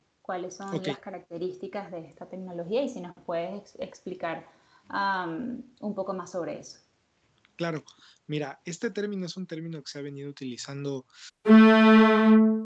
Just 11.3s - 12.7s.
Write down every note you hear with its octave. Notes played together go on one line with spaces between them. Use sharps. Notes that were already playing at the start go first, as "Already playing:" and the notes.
A3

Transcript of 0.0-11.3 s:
¿Cuáles son las características de esta tecnología? Y si nos puedes explicar un poco más sobre eso. Claro, mira, este término es un término que se ha venido utilizando